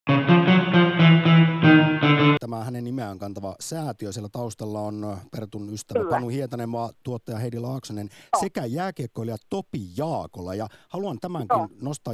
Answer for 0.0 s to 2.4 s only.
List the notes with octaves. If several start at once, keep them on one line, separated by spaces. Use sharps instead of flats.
C#3
F3
F#3
F3
E3
E3
D#3
D3
D3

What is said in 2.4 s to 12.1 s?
tämä hänen nimeään kantava säätiö. Siellä taustalla on Pertun ystävä Kyllä. Panu Hietanen, tuottaja Heidi Laaksonen oh. sekä jääkiekkoilija Topi Jaakola. Ja haluan tämänkin oh. nostaa